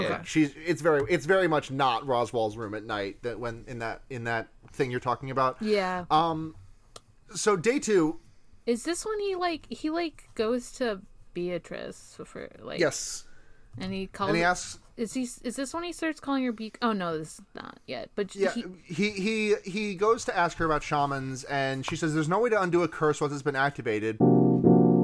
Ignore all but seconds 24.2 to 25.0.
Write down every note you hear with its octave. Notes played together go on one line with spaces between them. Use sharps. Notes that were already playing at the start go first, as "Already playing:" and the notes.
Already playing: C3 F3 A#3 D4 F#4
C3 F3 A#3 D4 F#4